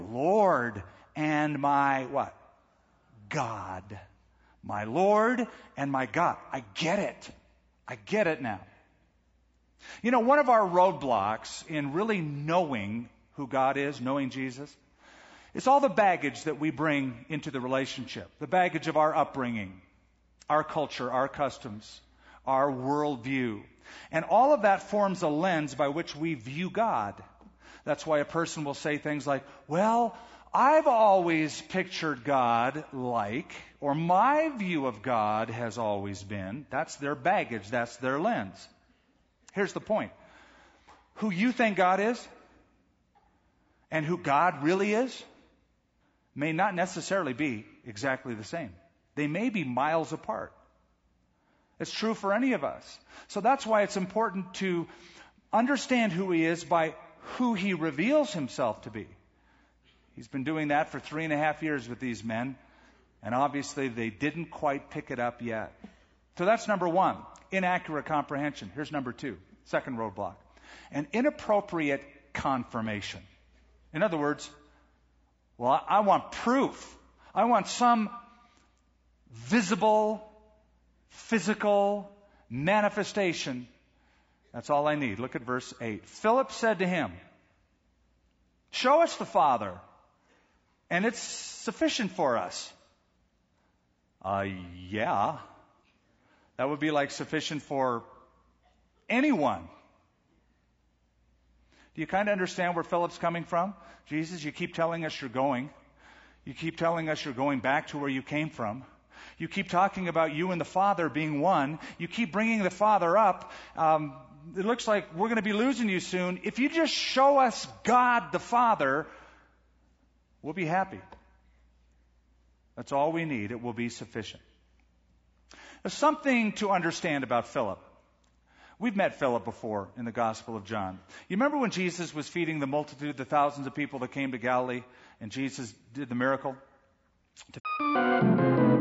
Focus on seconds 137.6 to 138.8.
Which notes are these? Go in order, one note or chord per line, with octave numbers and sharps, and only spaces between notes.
D#6
D4 D6
B3 F#4 C5 F5 F#5
C3 E3 F3 G3 A3
C3 C4 F4 G#4 C5
C3 A3 B3 D4 D#4 B4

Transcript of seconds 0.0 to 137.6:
Lord and my what? God. My Lord and my God. I get it. I get it now. You know, one of our roadblocks in really knowing who God is, knowing Jesus, is all the baggage that we bring into the relationship. The baggage of our upbringing, our culture, our customs, our worldview. And all of that forms a lens by which we view God. That's why a person will say things like, well, I've always pictured God like, or my view of God has always been. That's their baggage. That's their lens. Here's the point. Who you think God is and who God really is may not necessarily be exactly the same. They may be miles apart. It's true for any of us. So that's why it's important to understand who He is by who he reveals himself to be. He's been doing that for three and a half years with these men, and obviously they didn't quite pick it up yet. So that's number one, inaccurate comprehension. Here's number two, second roadblock. An inappropriate confirmation. In other words, well, I want proof. I want some visible, physical manifestation that's all I need. Look at verse 8. Philip said to him, Show us the Father, and it's sufficient for us. Uh, yeah. That would be like sufficient for anyone. Do you kind of understand where Philip's coming from? Jesus, you keep telling us you're going. You keep telling us you're going back to where you came from. You keep talking about you and the Father being one. You keep bringing the Father up. Um, it looks like we're going to be losing you soon. If you just show us God the Father, we'll be happy. That's all we need. It will be sufficient. There's something to understand about Philip. We've met Philip before in the Gospel of John. You remember when Jesus was feeding the multitude, the thousands of people that came to Galilee, and Jesus did the miracle to